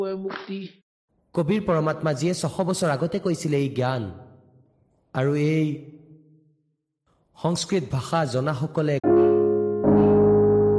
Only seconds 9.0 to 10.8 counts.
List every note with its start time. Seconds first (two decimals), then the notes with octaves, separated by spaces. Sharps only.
9.03 G#2 G#3 C#4 F4
9.84 G#1 G#2 G#3 D4